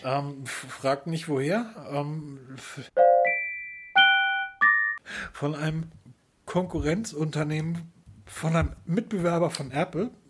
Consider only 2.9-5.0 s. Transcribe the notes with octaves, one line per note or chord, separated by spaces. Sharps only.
C5 D5 F5
B6 D7
G5 F#6 D7 G7
D6 A6 A#6